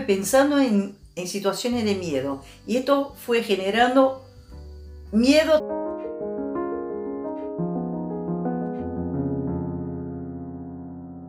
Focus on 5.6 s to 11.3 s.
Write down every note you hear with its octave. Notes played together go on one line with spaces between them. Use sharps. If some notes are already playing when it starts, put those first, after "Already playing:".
Already playing: G#3 G#4 C#5
D#4
F4
A#4
G#3
C#4
F4
A#4
G#3
C#4
D#4
G#4
F3
B3
D#4
G#4
F3
B3
G#3
F2
F2
C#3
G#3
F2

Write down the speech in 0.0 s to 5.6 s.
pensando en, situaciones de miedo y esto fue generando miedo